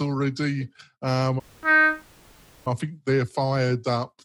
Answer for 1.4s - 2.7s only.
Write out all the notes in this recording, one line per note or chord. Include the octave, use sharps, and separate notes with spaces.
D#4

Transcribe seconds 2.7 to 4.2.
I think they're fired up.